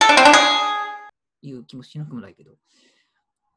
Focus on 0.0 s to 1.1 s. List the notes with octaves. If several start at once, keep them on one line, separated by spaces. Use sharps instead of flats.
A4
D4
C4
D4
G#4